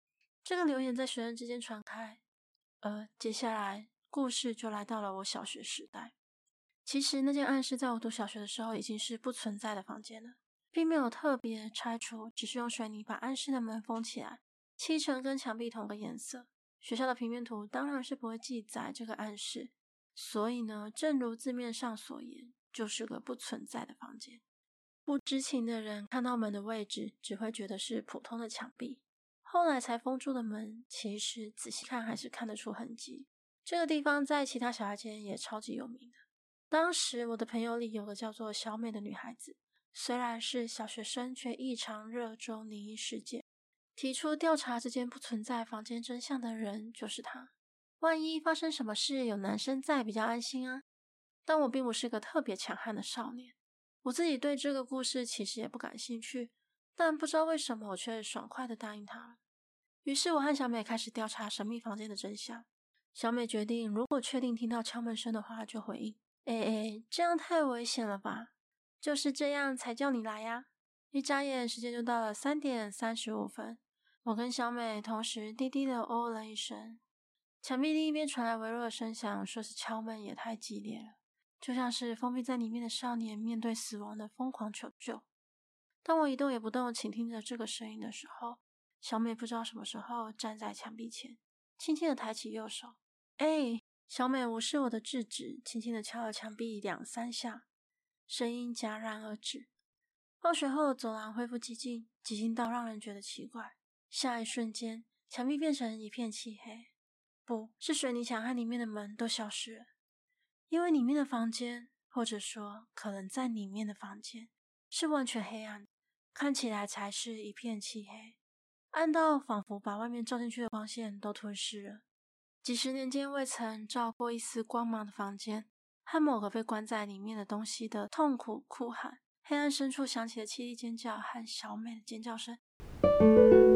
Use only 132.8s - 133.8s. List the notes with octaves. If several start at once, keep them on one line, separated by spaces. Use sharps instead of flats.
D5
A3
B4
F#4